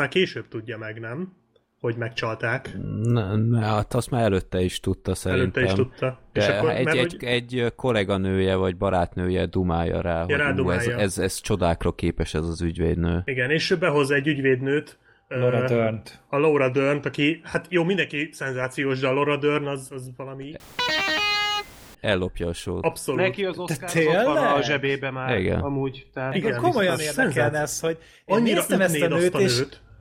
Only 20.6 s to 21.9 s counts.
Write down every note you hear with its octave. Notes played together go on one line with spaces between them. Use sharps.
B4
D#4
G4
D#4
G#4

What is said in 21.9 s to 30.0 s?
Ellopja a sót. abszolút. Neki az Oscar van a zsebébe már Igen. amúgy. Tehát Igen. Komolyan szenzáció. ez, hogy én Annyira néztem ezt a nőt, azt a és nőt.